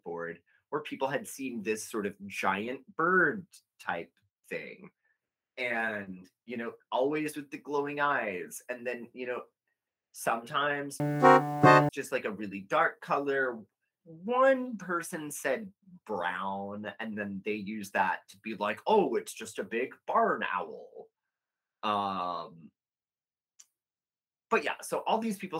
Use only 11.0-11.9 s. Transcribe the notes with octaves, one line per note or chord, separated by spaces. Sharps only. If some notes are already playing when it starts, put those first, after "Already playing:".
Already playing: D3
C4 F#4 A#4
D3 F#4 C5 D#5 A5